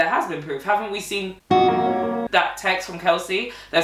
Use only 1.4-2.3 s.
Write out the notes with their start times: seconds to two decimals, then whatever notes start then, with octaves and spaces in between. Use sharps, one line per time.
1.50 F2 F#4
1.68 A#3
1.86 C#4
2.03 A#3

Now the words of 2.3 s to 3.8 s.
that text from Kelsey that